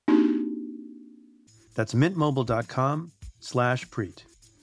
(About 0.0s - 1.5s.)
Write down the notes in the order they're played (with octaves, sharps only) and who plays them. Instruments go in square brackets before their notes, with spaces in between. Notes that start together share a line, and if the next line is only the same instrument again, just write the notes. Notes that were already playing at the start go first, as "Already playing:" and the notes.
[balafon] A#3 C4 D4 D#4 F#4 G4